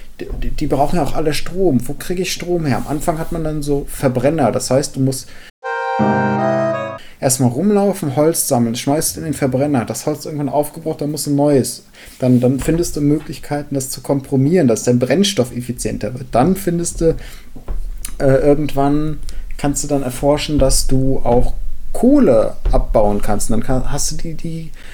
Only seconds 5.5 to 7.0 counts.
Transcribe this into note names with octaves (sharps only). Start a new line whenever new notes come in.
A#4 C5 G5
G#2 C3
E4 D#5
C#5 D#6